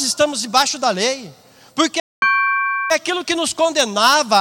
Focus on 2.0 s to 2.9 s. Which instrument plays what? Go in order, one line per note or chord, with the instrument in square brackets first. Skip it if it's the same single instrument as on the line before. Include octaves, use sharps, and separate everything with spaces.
[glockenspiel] C#6 G6 D7